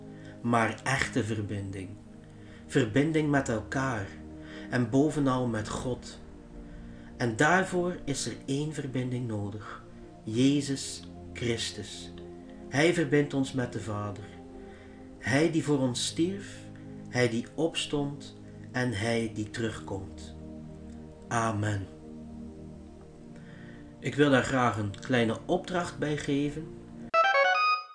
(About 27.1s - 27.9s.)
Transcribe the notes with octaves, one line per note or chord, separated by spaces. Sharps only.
E5
G5
C#5
F#5
D#6